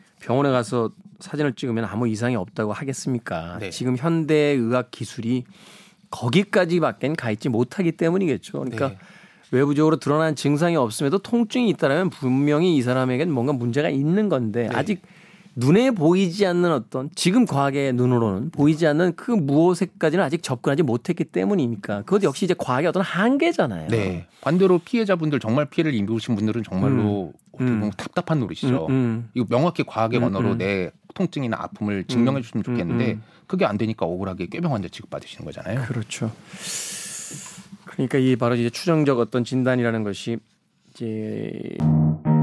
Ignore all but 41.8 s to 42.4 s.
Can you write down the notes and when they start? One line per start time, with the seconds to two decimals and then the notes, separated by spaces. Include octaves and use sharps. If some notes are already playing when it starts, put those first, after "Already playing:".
Already playing: F#2 D#3 A#3
42.25 D#3 A#3